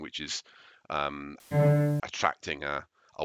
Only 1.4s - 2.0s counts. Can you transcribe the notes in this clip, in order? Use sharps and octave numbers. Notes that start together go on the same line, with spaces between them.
D3